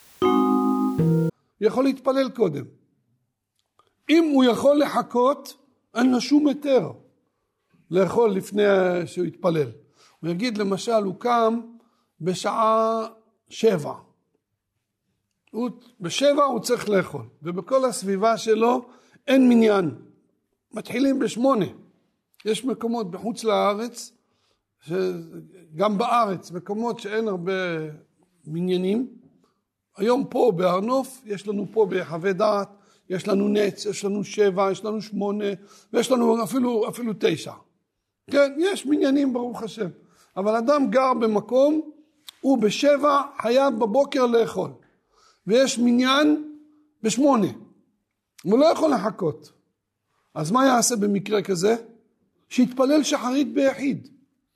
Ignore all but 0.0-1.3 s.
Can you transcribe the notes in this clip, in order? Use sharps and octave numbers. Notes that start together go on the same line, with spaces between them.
G#3 C4 D#4 F#4
E3 A#4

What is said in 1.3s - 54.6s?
הוא יכול להתפלל קודם. אם הוא יכול לחכות, אין לו שום היתר לאכול לפני שהוא יתפלל. הוא יגיד למשל, הוא קם בשעה שבע. הוא, בשבע הוא צריך לאכול, ובכל הסביבה שלו אין מניין. מתחילים בשמונה. יש מקומות בחוץ לארץ, גם בארץ, מקומות שאין הרבה מניינים. היום פה בהר נוף, יש לנו פה בחווה דעת, יש לנו נץ, יש לנו שבע, יש לנו שמונה, ויש לנו אפילו, אפילו תשע. כן, יש מניינים ברוך השם. אבל אדם גר במקום, הוא בשבע חייב בבוקר לאכול. ויש מניין בשמונה. הוא לא יכול לחכות. אז מה יעשה במקרה כזה? שיתפלל שחרית ביחיד.